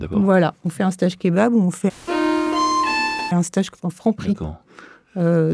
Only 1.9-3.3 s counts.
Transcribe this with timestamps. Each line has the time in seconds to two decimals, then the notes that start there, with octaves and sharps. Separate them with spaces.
2.07 D#4 F4
2.54 C6
2.85 A5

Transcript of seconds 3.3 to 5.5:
un stage en franc prix. Euh,